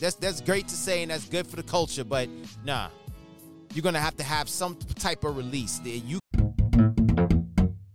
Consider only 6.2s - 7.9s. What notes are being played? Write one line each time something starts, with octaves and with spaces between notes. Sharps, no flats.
A2
G#2
G#2
A#2
A2
A2
E2
F2
E2
F#2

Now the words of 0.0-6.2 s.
that's that's great to say and that's good for the culture, but nah you're gonna have to have some type of release that you